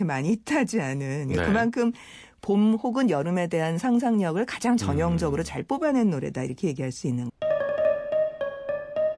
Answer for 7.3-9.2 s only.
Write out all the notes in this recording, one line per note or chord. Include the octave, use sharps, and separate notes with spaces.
D#5
D5
C#5
D5
D#5
D5
D#5
C#5
D5
D#5